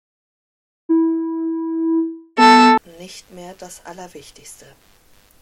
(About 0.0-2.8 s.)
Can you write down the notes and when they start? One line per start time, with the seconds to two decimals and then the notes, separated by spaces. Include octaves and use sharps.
0.89 E4
2.38 B3 A4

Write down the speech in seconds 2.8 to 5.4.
nicht mehr das Allerwichtigste.